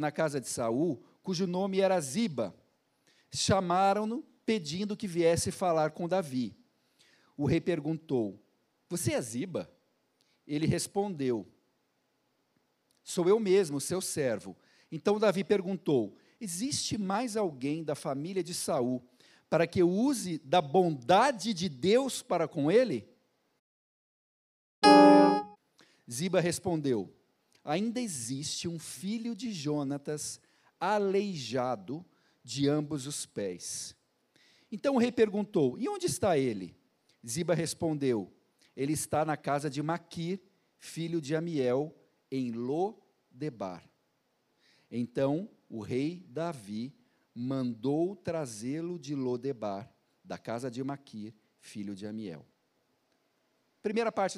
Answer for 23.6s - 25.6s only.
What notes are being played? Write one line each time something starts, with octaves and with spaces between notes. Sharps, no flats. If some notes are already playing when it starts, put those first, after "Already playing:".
F3 G3 D4 G#4